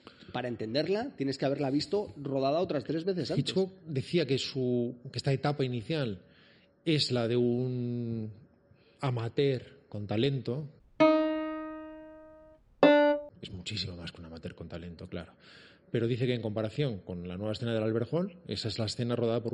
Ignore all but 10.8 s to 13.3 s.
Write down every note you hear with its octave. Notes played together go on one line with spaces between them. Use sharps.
D#4
D4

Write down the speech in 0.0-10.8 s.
para entenderla tienes que haberla visto rodada otras tres veces antes. Hitchcock decía que, su, que esta etapa inicial es la de un amateur con talento,